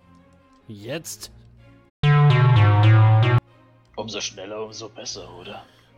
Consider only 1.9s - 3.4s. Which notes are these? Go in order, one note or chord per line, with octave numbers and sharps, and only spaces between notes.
D3
B2
G#2
A2
B2